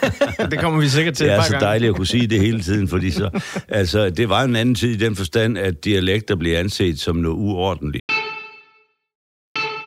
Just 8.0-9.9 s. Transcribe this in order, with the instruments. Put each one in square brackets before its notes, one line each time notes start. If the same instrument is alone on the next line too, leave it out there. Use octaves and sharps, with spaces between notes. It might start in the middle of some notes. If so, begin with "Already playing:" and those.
[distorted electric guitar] A4
A4